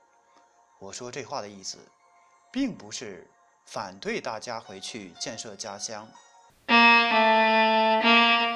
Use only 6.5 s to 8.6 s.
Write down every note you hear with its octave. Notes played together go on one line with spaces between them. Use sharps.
A#3
A3
A#3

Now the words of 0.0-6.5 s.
我说这话的意思，并不是反对大家回去建设家乡，